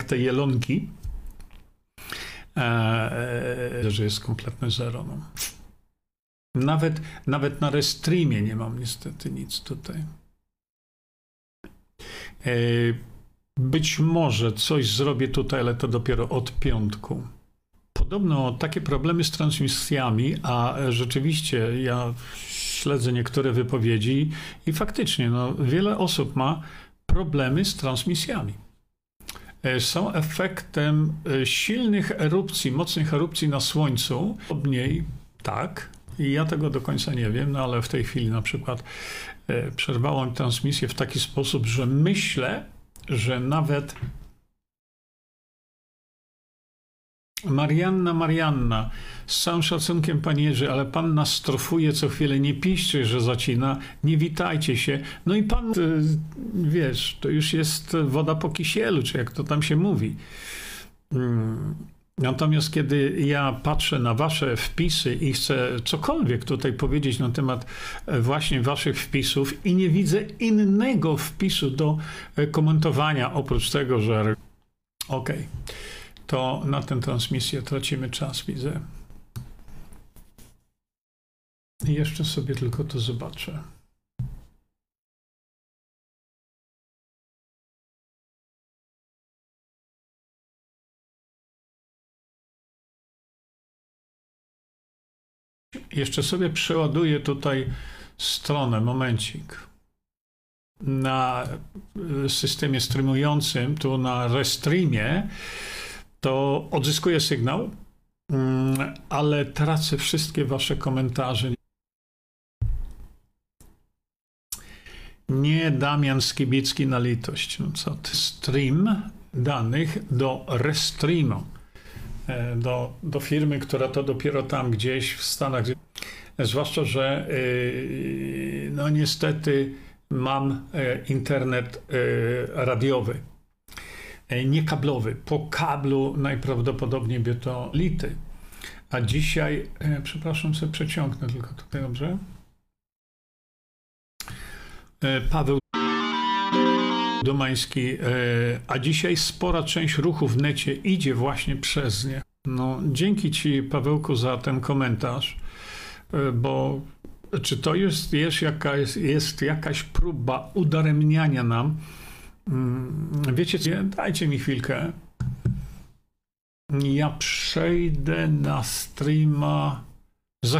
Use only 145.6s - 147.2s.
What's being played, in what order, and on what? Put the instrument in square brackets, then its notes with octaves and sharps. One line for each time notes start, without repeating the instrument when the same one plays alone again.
[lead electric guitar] C3 [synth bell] A#3 D#4 G4
[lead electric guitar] D3
G#3
G3
[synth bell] F#3 B3 D#4 G4 C5 [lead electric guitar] G3
[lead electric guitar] G3
G#3
A#3